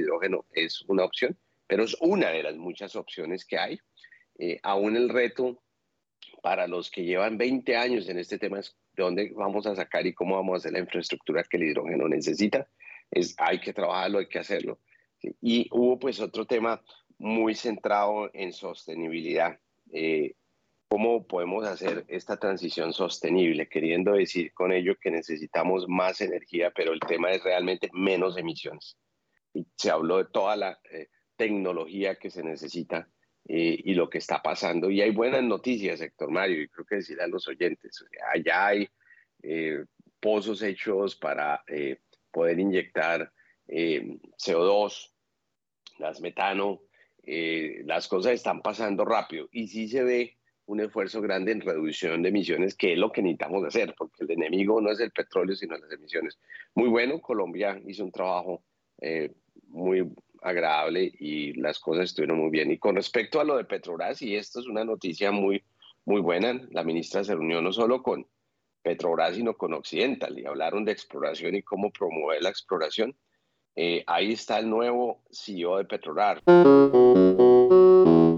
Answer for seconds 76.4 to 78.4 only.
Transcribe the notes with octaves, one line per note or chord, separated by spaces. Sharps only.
F3
C#3
B2
F#2
B2
F#3
E2